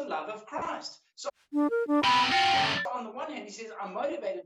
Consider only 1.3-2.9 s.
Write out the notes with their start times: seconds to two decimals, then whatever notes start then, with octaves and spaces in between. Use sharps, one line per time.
1.53 D4
1.70 A#4
1.88 D4
2.04 C3 B3 B5
2.31 F4 F#4 G5
2.54 F#2 D3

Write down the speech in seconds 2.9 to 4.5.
on the one hand, he says, I'm motivated